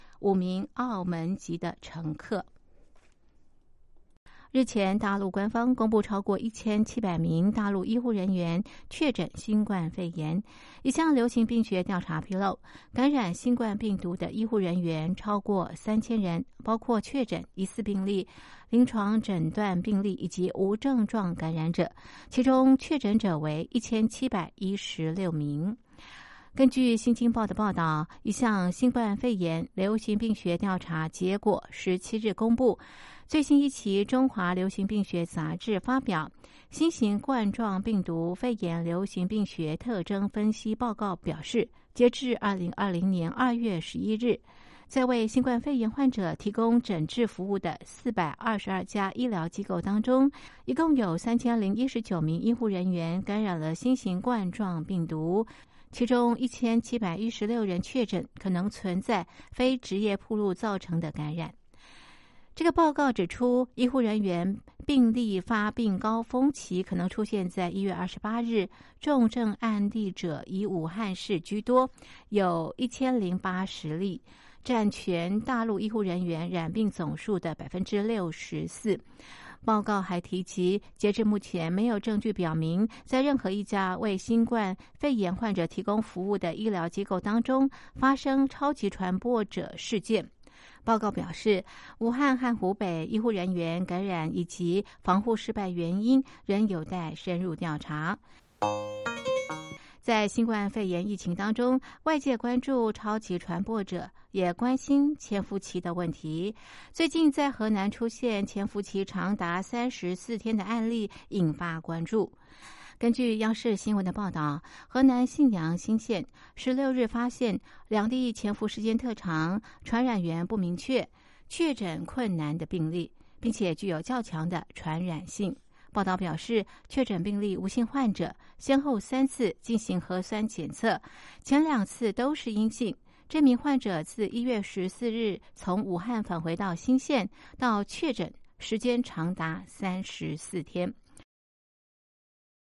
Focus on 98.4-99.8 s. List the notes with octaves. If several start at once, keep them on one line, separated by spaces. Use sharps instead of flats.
G#2 C5
A#3 D#5
C#5
C5
C#5
D#3 C#5